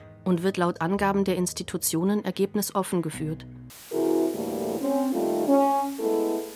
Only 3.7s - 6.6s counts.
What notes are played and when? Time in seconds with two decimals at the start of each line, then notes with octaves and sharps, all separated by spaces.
3.92 C3 E3 E4 F#4 G#4 A#4
4.34 D2 A2 E3 G3 A3 A#3
4.80 C4 C#4
5.13 D#2 D#3 G3 A3 F4
5.48 C#4
5.99 G#3 A3 B3 E4 A4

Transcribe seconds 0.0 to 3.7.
und wird laut Angaben der Institutionen ergebnisoffen geführt,